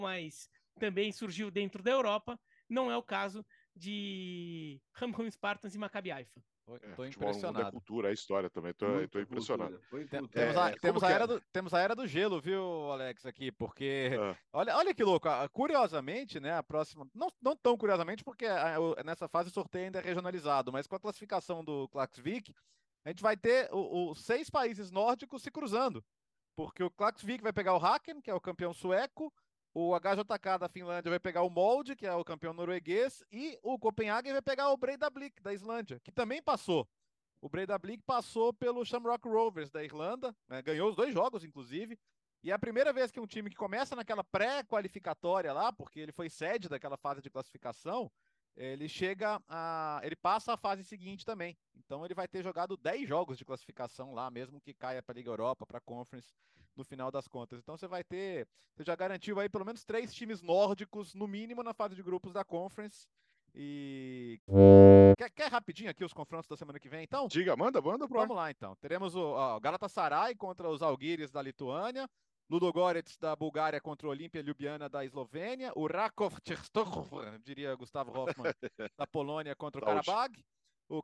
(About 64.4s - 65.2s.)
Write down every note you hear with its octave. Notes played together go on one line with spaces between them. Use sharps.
G2